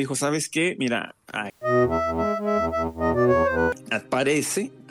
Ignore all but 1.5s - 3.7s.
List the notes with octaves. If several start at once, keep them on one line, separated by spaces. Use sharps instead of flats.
B2 D#5
E2
E5
E2
G#3 E5
G#3
E5
E2
E2 E5
E2
D#5
B2 D5
E2 C#5
E2 C5
B4